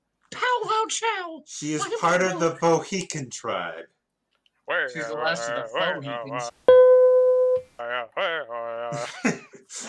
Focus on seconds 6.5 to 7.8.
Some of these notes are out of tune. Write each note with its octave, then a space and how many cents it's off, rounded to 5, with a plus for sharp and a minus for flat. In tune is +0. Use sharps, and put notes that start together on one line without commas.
B4 +45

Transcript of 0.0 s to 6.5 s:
Pow Wow Chow. she is part of the Bohican tribe. Where, She's the last of the where, Mohicans.